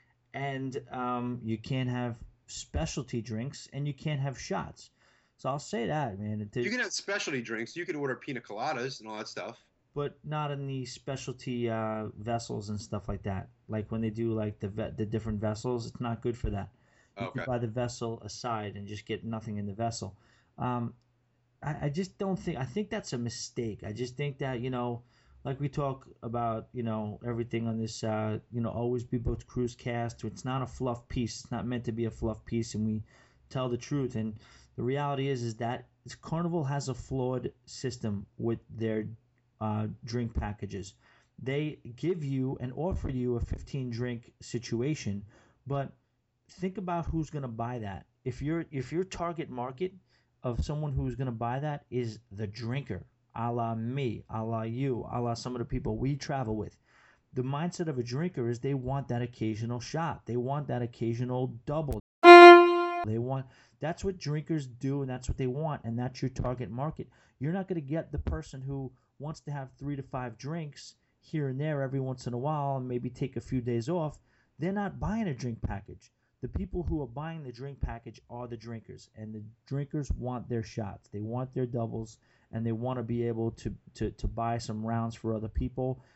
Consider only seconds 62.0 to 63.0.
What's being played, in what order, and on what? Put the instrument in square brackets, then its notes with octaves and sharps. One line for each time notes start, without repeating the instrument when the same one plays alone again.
[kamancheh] F4